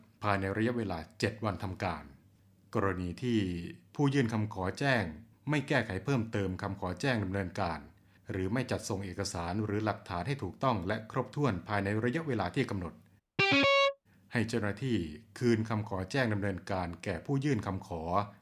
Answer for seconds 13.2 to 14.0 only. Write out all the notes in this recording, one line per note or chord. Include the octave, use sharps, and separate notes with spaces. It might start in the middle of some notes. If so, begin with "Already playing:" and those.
G4
C#4
C#5